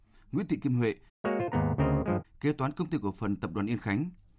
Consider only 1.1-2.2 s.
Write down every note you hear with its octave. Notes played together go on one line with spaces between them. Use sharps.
G#3 A#3 F#4 C#5 F#5
F4 C5
D#2 G#2 B3 A#5
D2 C#3 C4 A#4 D#5
G2 F3 G#3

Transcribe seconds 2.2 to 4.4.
kế toán công ty cổ phần tập đoàn Yên Khánh.